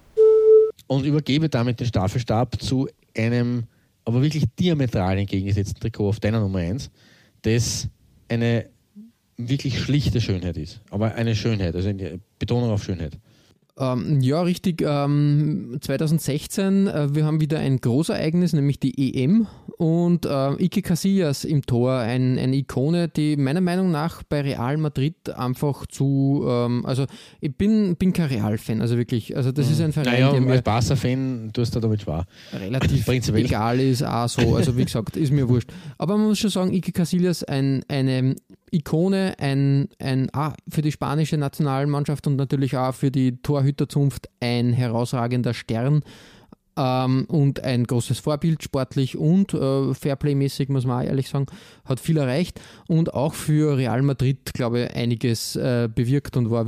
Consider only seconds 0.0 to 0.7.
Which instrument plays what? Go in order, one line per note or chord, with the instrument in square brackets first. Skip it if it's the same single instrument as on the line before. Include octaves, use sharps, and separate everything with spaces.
[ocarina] A4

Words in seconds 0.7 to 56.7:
und übergebe damit den Staffelstab zu einem aber wirklich diametral entgegengesetzten Trikot auf deiner Nummer 1, das eine wirklich schlichte Schönheit ist. Aber eine Schönheit, also eine Betonung auf Schönheit. Ähm, ja, richtig. Ähm, 2016, äh, wir haben wieder ein Großereignis, nämlich die EM und äh, Ike Casillas im Tor, ein, eine Ikone, die meiner Meinung nach bei Real Madrid einfach zu, ähm, also ich bin, bin kein Real-Fan, also wirklich, also das ist ein Verein, Naja, der mir als Barca-Fan tust du damit schwer. relativ Prinzipiell. egal ist, auch so. Also wie gesagt, ist mir wurscht. Aber man muss schon sagen, Ike Casillas ein, eine Ikone, ein, ein ah, für die spanische Nationalmannschaft und natürlich auch für die Torhüterzunft ein herausragender Stern. Ähm, und ein großes Vorbild, sportlich und äh, Fairplay-mäßig, muss man auch ehrlich sagen, hat viel erreicht und auch für Real Madrid, glaube ich, einiges äh, bewirkt und war